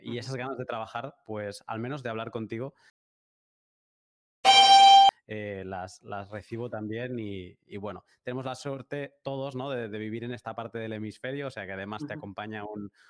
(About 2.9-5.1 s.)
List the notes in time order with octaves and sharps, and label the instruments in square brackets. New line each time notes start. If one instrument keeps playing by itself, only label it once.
[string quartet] G5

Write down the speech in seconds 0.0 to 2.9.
esas ganas de trabajar, pues al menos de hablar contigo,